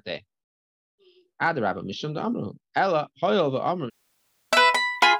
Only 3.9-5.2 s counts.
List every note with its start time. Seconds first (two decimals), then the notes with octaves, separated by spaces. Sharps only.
4.53 B4 E5
4.74 B5
5.02 F4 G#4 B5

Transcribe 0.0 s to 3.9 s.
day. Adarabba, Mishum the Amru. Ella, Hoyol Amru,